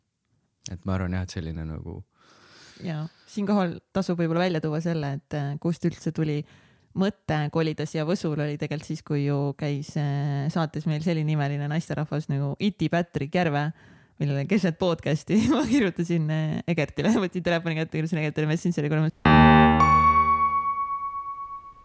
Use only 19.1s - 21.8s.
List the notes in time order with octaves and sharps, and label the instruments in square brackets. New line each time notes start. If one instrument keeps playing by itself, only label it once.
[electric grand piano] D#2
C#6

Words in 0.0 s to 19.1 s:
et ma arvan jah, et selline nagu ja siinkohal tasub võib-olla välja tuua selle, et äh, kust üldse tuli mõte kolida siia Võsule oli tegelikult siis, kui ju käis äh, saates meil selline imeline naisterahvas nagu Iti Patrick Järve, millele keset podcast'i ma kirjutasin äh, Egertile, võtsin telefoni kätte, kirjutasin Egertile Messengeri, kuule ma